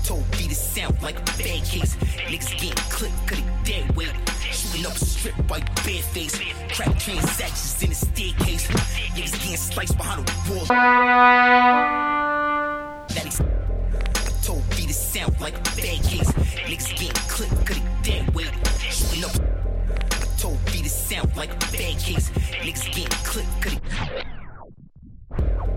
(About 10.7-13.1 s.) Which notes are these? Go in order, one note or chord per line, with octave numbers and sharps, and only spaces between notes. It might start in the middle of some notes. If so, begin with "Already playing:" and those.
Already playing: B3
B3
D4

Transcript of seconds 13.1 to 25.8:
That is told me to sound like a bad case. Niggas getting clipped cause they dead weight. Shooting up told me to sound like a bad case. Niggas getting clipped cause they